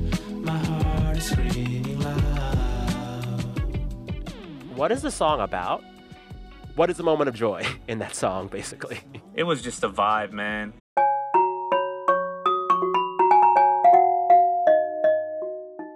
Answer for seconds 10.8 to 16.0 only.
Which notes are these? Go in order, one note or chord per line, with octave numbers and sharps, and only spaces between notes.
C#5 G#5
F#4 A#5
C#5 B5
C#5 C#6
F#4 D#6
C#6
F#4
B5
F#4 A#5
G#5
A#5
C#5 G#5
F5
F#4 F#5
F#4 F5
D#4 D#5
D#4 D#5
F#4
D#4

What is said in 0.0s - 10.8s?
My heart is screaming loud. What is the song about? What is the moment of joy in that song, basically? It was just a vibe, man.